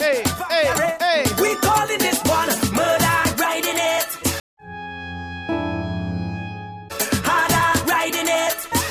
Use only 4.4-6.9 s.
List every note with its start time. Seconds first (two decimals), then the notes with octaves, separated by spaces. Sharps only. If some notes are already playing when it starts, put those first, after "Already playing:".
4.61 F2 G#4 G5 G#5
5.49 F2 G#2 D4 E4